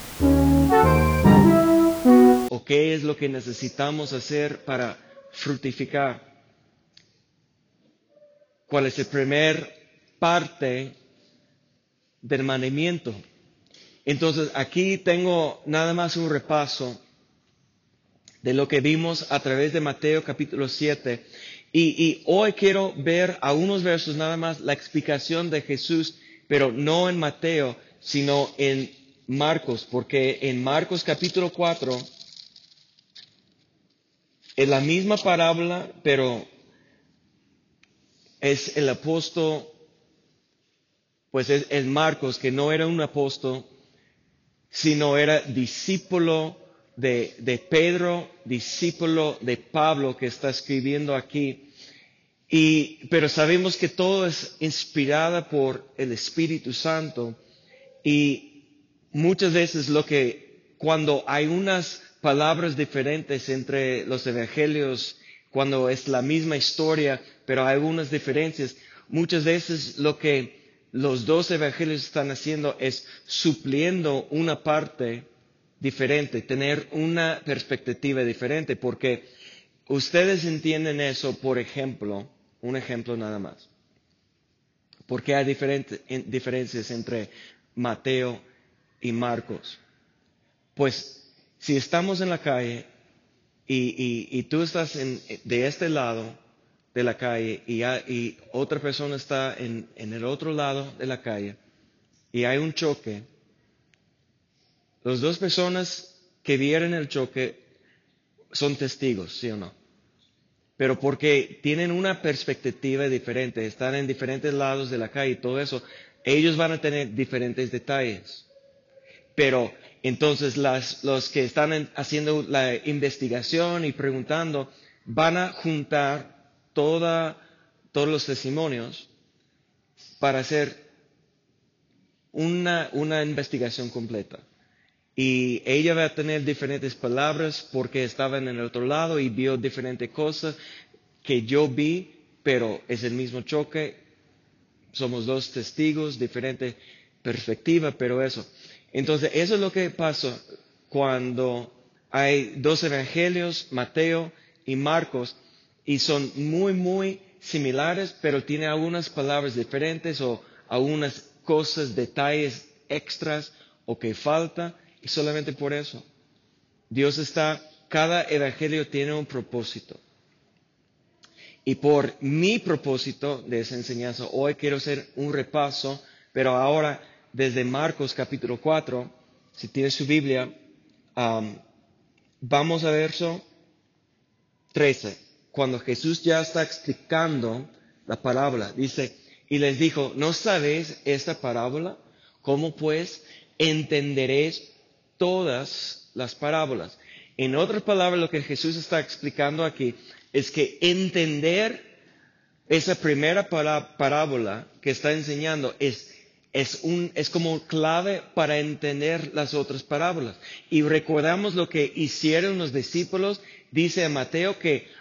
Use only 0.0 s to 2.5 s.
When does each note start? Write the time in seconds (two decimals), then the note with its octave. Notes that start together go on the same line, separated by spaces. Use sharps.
0.20 D#2 C#4
0.69 F#4 A4
0.82 D#2 C5 D7
1.22 C2 F2 G#2 D3 G3 A#5
1.44 E4 E5
2.05 B3 F#4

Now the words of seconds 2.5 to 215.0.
o qué es lo que necesitamos hacer para fructificar? ¿Cuál es el primer parte del mandamiento? Entonces aquí tengo nada más un repaso de lo que vimos a través de Mateo capítulo 7. Y, y, hoy quiero ver a unos versos nada más la explicación de Jesús, pero no en Mateo, sino en Marcos, porque en Marcos capítulo 4 es la misma parábola, pero es el apóstol, pues es, es Marcos, que no era un apóstol, sino era discípulo de, de, Pedro, discípulo de Pablo que está escribiendo aquí. Y, pero sabemos que todo es inspirada por el Espíritu Santo y muchas veces lo que cuando hay unas palabras diferentes entre los evangelios, cuando es la misma historia, pero hay algunas diferencias, muchas veces lo que los dos evangelios están haciendo es supliendo una parte diferente, tener una perspectiva diferente, porque ustedes entienden eso, por ejemplo, un ejemplo nada más. Porque hay diferentes, diferencias entre Mateo y Marcos. Pues si estamos en la calle y, tú estás de este lado de la calle y, y otra persona está en, en el otro lado de la calle y hay un choque, las dos personas que vieron el choque son testigos, ¿sí o no? Pero porque tienen una perspectiva diferente, están en diferentes lados de la calle y todo eso, ellos van a tener diferentes detalles. Pero entonces las, los que están haciendo la investigación y preguntando van a juntar toda, todos los testimonios para hacer una, una investigación completa. Y ella va a tener diferentes palabras porque estaba en el otro lado y vio diferentes cosas que yo vi, pero es el mismo choque. Somos dos testigos, diferente perspectiva, pero eso. Entonces, eso es lo que pasa cuando hay dos evangelios, Mateo y Marcos, y son muy, muy similares, pero tienen algunas palabras diferentes o algunas cosas, detalles extras o que falta. Y solamente por eso, Dios está, cada evangelio tiene un propósito. Y por mi propósito de esa enseñanza, hoy quiero hacer un repaso, pero ahora desde Marcos capítulo 4, si tiene su Biblia, vamos a verso 13, cuando Jesús ya está explicando la parábola, dice, y les dijo, ¿no sabéis esta parábola? ¿Cómo pues entenderéis todas las parábolas. En otras palabras, lo que Jesús está explicando aquí es que entender esa primera parábola que está enseñando es es, un, es como clave para entender las otras parábolas. Y recordamos lo que hicieron los discípulos, dice Mateo que